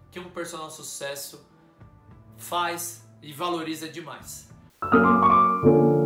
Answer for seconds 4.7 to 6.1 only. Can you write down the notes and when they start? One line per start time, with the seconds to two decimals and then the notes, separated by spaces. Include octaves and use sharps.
4.82 E6
4.92 F#3 A#3 C#4 D#6 F6
5.04 C6 D6
5.16 D6
5.23 C#6
5.30 C6 D6
5.63 D3 F3 A#3 C#4